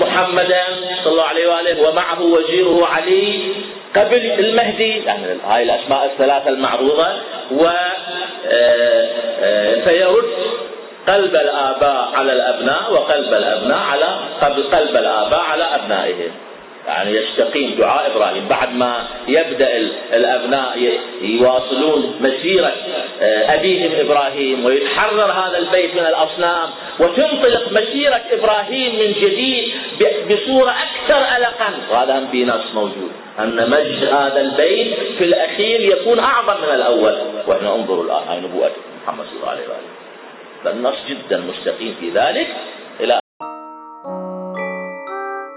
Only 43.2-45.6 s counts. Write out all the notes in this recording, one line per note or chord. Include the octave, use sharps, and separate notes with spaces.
A#3 D#4 A#5 E6
F#3 C#4 D#4
C#4 A4 A#4 D6 B6 D7
G4 E6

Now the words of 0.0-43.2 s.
محمدا صلى الله عليه وآله ومعه وزيره علي قبل المهدي يعني هاي الأسماء الثلاثة المعروضة و آه، آه، فيرد قلب الآباء على الأبناء وقلب الأبناء على قلب الآباء على أبنائهم. يعني يستقيم دعاء إبراهيم. بعد ما يبدأ الأبناء يواصلون مسيرة آه، ابيهم إبراهيم ويتحرر هذا البيت من الأصنام وتنطلق مسيرة إبراهيم من جديد بصورة أكثر القا. وهذا هم في نص موجود. أن مجد هذا البيت في الأخير يكون أعظم من الأول. وإحنا انظروا الآن هاي نبوة محمد صلى الله عليه وسلم. فالنص جدا مستقيم في ذلك إلى